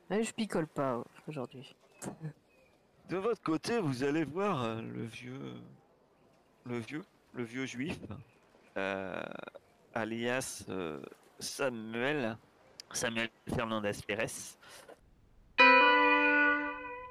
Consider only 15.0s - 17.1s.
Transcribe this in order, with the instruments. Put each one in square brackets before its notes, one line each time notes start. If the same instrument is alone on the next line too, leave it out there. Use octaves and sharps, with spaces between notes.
[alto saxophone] C4 [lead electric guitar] B4
[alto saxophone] D4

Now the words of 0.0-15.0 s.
euh, ouais, je picole pas euh, aujourd'hui. De votre côté, vous allez voir euh, le vieux, le vieux, le vieux juif, euh, alias euh, Samuel, Samuel Fernandez Pérez,